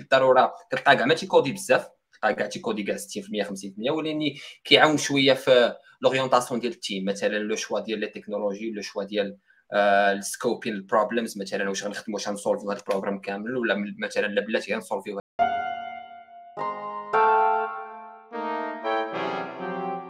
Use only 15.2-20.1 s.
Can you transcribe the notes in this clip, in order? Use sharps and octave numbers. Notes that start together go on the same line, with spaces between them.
F5 F#5
G#3 A#5 C6
A3 A4 F5 G5
A3 A#3 D#4
E4 A4 C#5 G5
C3 E3 F#3 G3 C#4 G#4
F3 F#3 C4 G4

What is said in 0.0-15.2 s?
بالضرورة كتلقاه كاع ما تيكودي بزاف تلقاه كاع تيكودي كاع 60% 50% ولكن كيعاون شوية في l'orientation ديال ال team مثلا le choix ديال les technologies le choix ديال ال scoping ال problems مثلا واش غنخدموا واش غنسولفوا هذا ال programme كامل ولا مثلا لا بلاتي غنسولفيو